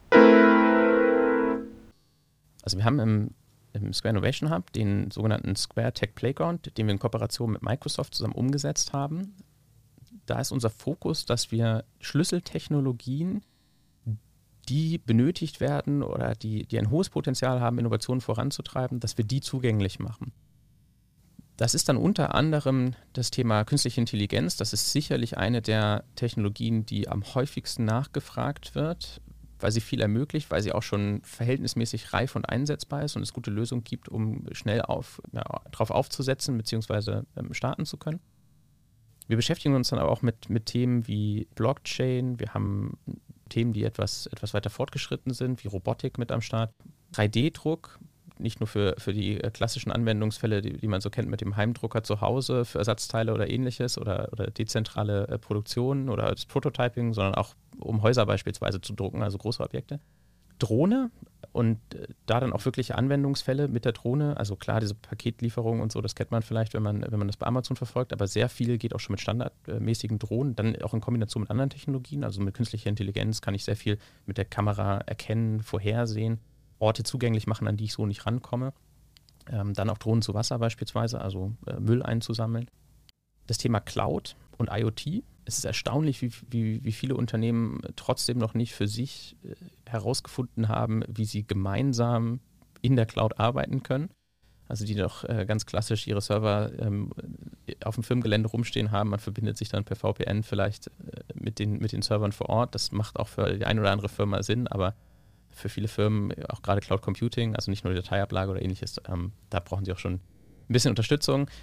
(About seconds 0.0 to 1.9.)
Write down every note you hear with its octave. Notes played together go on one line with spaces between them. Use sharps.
A3 C4 E4 A#4 B4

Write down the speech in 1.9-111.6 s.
Also wir haben im, im Square Innovation Hub den sogenannten Square Tech Playground, den wir in Kooperation mit Microsoft zusammen umgesetzt haben. Da ist unser Fokus, dass wir Schlüsseltechnologien, die benötigt werden oder die, die ein hohes Potenzial haben, Innovationen voranzutreiben, dass wir die zugänglich machen. Das ist dann unter anderem das Thema künstliche Intelligenz. Das ist sicherlich eine der Technologien, die am häufigsten nachgefragt wird, weil sie viel ermöglicht, weil sie auch schon verhältnismäßig reif und einsetzbar ist und es gute Lösungen gibt, um schnell auf, ja, drauf aufzusetzen bzw. Ähm, starten zu können. Wir beschäftigen uns dann aber auch mit, mit Themen wie Blockchain. Wir haben Themen, die etwas, etwas weiter fortgeschritten sind, wie Robotik mit am Start. 3D-Druck, nicht nur für, für die äh, klassischen Anwendungsfälle, die, die man so kennt mit dem Heimdrucker zu Hause, für Ersatzteile oder ähnliches oder, oder dezentrale äh, Produktion oder das Prototyping, sondern auch um Häuser beispielsweise zu drucken, also große Objekte. Drohne und äh, da dann auch wirkliche Anwendungsfälle mit der Drohne. Also klar, diese Paketlieferung und so, das kennt man vielleicht, wenn man, wenn man das bei Amazon verfolgt, aber sehr viel geht auch schon mit standardmäßigen Drohnen, dann auch in Kombination mit anderen Technologien. Also mit künstlicher Intelligenz kann ich sehr viel mit der Kamera erkennen, vorhersehen Orte zugänglich machen, an die ich so nicht rankomme. Ähm, dann auch Drohnen zu Wasser beispielsweise, also äh, Müll einzusammeln. Das Thema Cloud und IoT. Es ist erstaunlich, wie, wie, wie viele Unternehmen trotzdem noch nicht für sich äh, herausgefunden haben, wie sie gemeinsam in der Cloud arbeiten können. Also die doch äh, ganz klassisch ihre Server ähm, auf dem Firmengelände rumstehen haben. Man verbindet sich dann per VPN vielleicht äh, mit, den, mit den Servern vor Ort. Das macht auch für die eine oder andere Firma Sinn, aber für viele Firmen, auch gerade Cloud Computing, also nicht nur die Dateiablage oder ähnliches, ähm, da brauchen sie auch schon ein bisschen Unterstützung.